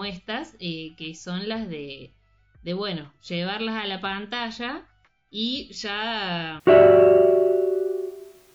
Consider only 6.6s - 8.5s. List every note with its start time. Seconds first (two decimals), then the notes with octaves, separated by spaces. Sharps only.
6.67 F#4 G4 D5 E5